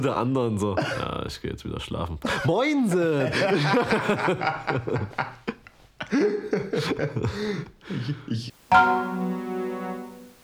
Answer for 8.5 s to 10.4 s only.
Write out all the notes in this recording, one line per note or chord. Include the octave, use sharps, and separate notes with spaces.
F#3 G3 B3 F#5 A#5 C6 F6